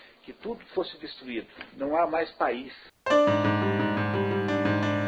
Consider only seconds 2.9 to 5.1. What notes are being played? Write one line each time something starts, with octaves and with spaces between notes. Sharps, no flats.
C5
D4 D5
G#2
G#2
G3
G#2
G#2
G3
G3
D4
G#2
D4